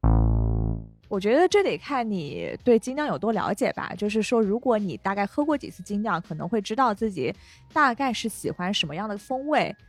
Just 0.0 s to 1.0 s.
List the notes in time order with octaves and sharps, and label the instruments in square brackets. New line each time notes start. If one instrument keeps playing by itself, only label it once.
[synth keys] A1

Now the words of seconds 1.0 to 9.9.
我觉得这得看你对精酿有多了解吧。就是说，如果你大概喝过几次精酿，可能会知道自己大概是喜欢什么样的风味。